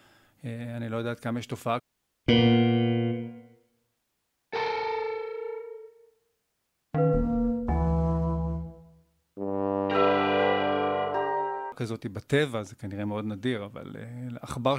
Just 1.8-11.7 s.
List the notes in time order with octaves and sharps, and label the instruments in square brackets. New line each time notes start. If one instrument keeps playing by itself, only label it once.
[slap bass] A#2 [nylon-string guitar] A#3 B3
[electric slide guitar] A4 A#4 G5 A5
[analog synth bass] D#3 [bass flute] C#4 [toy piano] B4 F5
[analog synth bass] E1 [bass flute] A#3
[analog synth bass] D2 [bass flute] E3 [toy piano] D#5 F#5 G#5
[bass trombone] G2
[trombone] D3 [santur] G4 E5 [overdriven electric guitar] A#4 B4
[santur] C5
G4 A#5